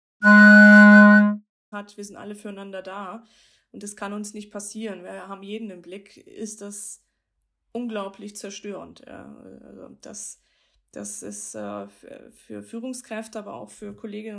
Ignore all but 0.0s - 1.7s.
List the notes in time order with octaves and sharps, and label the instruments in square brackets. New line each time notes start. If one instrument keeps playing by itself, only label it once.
[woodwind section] G#3 [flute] F#6